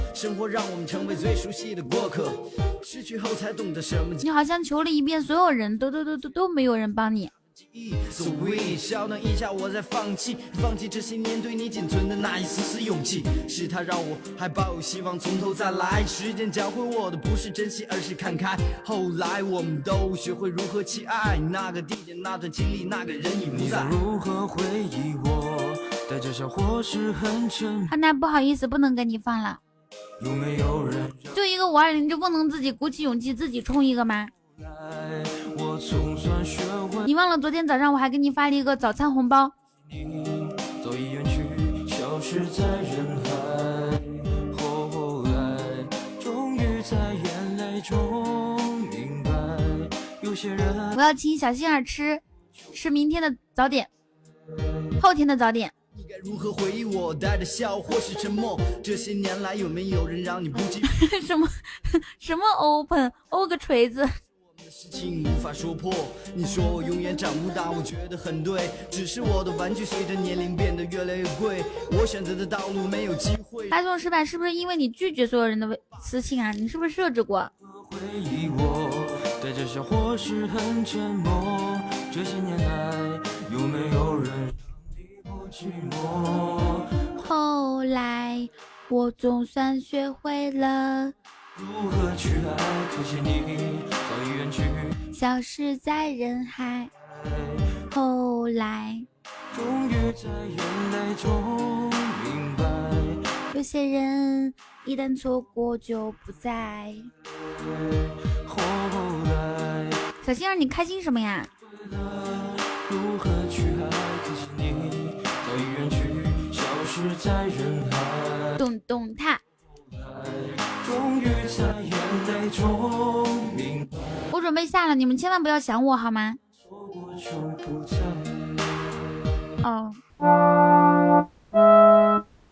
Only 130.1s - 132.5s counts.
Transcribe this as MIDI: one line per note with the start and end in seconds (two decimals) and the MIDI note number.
130.22 131.19 53
130.22 131.19 62
131.55 132.17 56
131.55 132.17 76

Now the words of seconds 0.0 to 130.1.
生活让我们成为最熟悉的过客，失去后才懂得什么。你好像求了一遍，所有人都都都都都没有人帮你。Sweet，稍等一下，我在放弃，放弃这些年对你仅存的那一丝丝勇气。是他让我还抱有希望，从头再来。时间教会我的不是珍惜，而是看开。后来我们都学会如何去爱，那个地点，那段经历，那个人已不在。如何回忆我？带着笑或是很沉。安娜，不好意思，不能给你放了。有没有人？就一个五二零，就不能自己鼓起勇气自己冲一个吗？你忘了昨天早上我还给你发了一个早餐红包。我要请小心儿吃吃明天的早点，后天的早点。你该如何回忆我？带着笑或是沉默？这些年来有没有人让你不记？什么 什么 open 欧个锤子？事情无法说破，你说我永远长不大，我觉得很对。只是我的玩具随着年龄变得越来越贵，我选择的道路没有机会。发送失败是不是因为你拒绝所有人的私信啊？你是不是设置过？回忆我带着笑或是很沉默这些年来有没有人让你不寂寞后来我总算学会了。如何去爱？可惜你早已远去，消失在人海。后来，终于在眼泪中明白，有些人一旦错过就不再。后来，小星儿，你开心什么呀？如何去爱？可惜你早已远去，消失在人海。咚咚踏。我准备下了，你们千万不要想我好吗？哦，